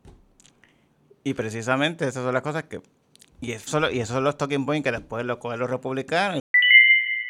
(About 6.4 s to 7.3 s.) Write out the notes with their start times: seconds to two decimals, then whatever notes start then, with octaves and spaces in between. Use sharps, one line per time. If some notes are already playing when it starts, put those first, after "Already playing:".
6.54 B6
6.62 F#7
6.71 C7